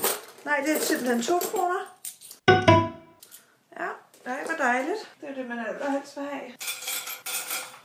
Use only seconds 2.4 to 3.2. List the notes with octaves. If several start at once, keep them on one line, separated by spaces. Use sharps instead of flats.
F#4
E4